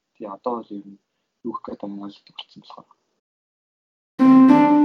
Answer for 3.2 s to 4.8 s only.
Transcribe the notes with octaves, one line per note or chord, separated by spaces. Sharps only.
C4
D4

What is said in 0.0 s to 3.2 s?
Тэгээ одоо бол ер нь юу гэх гэдэг нь ойлгох болсон болохоор